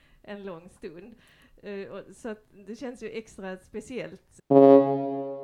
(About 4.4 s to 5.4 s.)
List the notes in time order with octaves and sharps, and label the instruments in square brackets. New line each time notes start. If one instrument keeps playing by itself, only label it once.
[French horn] C#3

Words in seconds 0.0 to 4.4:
en lång stund. Eh, och, så det känns ju extra speciellt.